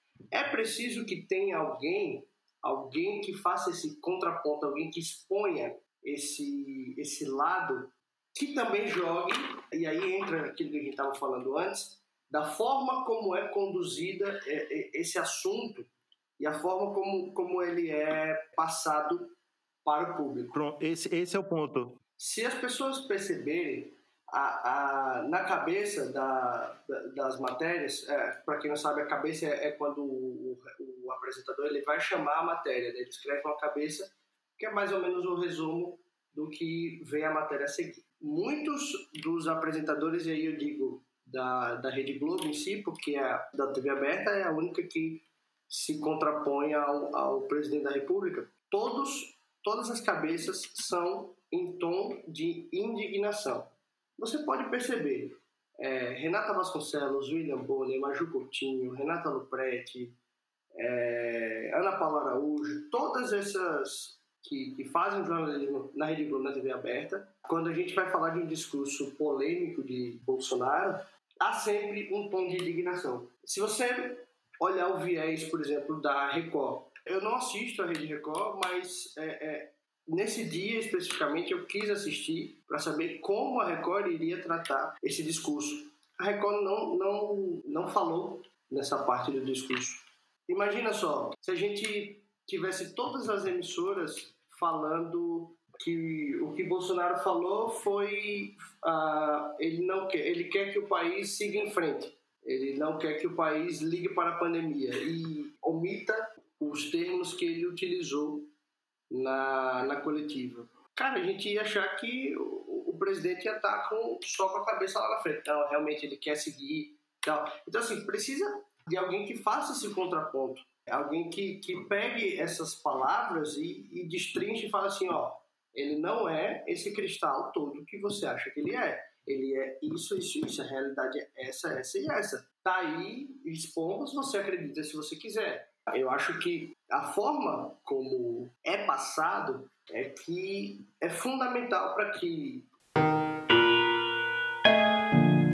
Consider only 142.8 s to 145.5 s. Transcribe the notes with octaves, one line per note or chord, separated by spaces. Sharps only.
D#3
A#2 A#4 B4
A3 G#4 D#5 G#5
A#2 D3 F3